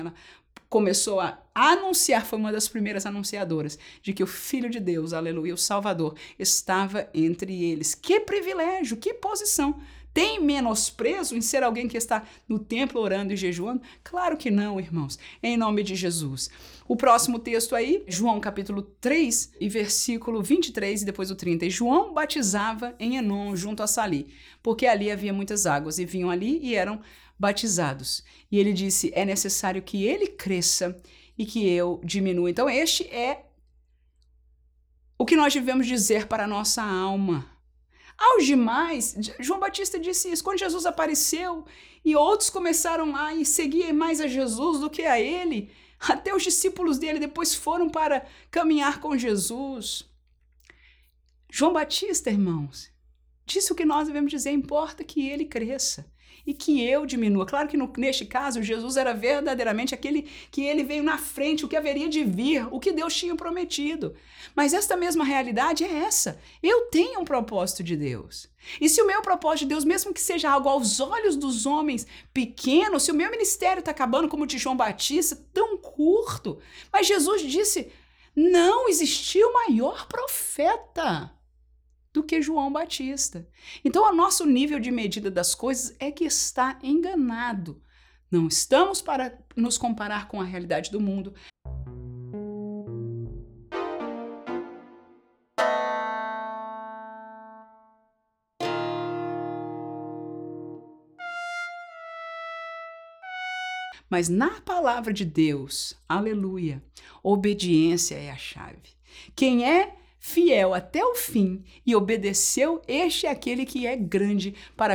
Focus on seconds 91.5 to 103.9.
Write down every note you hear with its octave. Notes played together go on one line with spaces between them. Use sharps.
C2
B2
G#3
A#2
F#1
D#4 F4 G4 A4 B4 D#5
A#3 D4
F2 F3 B3 F4
A3 B3 D#5 F#5
A#2 D#3 F4
F5
E5
F#5